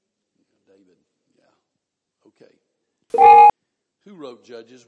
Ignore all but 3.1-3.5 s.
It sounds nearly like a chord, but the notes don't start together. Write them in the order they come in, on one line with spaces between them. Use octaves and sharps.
A#4 G5 G#5